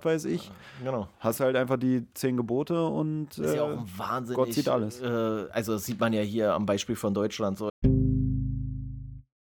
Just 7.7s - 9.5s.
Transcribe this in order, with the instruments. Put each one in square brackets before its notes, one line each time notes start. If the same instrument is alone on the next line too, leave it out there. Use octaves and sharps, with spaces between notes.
[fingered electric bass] G#1 C3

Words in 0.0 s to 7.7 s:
weiß ich. Genau. Hast halt einfach die zehn Gebote und ist ja auch äh, ein wahnsinnig. Gott sieht alles. Äh, also das sieht man ja hier am Beispiel von Deutschland so.